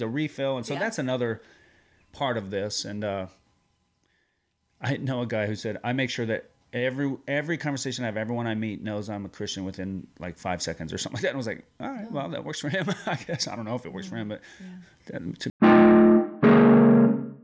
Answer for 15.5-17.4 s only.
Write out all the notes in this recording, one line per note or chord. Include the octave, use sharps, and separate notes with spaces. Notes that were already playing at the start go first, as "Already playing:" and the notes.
A3 D#4 F4 D#5 G5
C#3 G#3 A#3 C#4 G#4 A#4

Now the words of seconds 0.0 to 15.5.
a refill. And so that's another part of this. And uh, I know a guy who said, I make sure that every every conversation I have, everyone I meet knows I'm a Christian within like five seconds or something like that. And I was like, all right, well, that works for him. I guess I don't know if it works for him, but that to